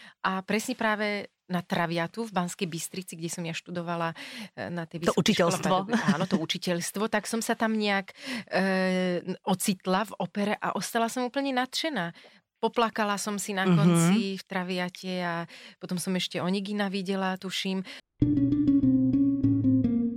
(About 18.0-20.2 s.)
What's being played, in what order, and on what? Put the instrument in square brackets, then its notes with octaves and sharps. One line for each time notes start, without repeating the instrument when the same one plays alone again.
[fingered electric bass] B2 D4
C#4
D4
C#4
B2 C4
C#4
A2 C#4
C4
A#3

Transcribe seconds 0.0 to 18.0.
a presne práve na Traviatu v Banskej Bystrici, kde som ja študovala e, na tej To učiteľstvo. škole Áno, to učiteľstvo, tak som sa tam nejak e, ocitla v opere a ostala som úplne nadšená. Poplakala som si na Mhm. konci v Traviate a potom som ešte Onigina videla, tuším.